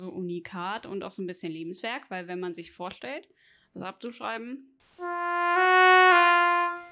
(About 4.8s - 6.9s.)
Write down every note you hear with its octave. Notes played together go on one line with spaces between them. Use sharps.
F4
F#4
F4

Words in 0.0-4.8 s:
so unikat und auch so ein bisschen Lebenswerk, weil wenn man sich vorstellt, das abzuschreiben,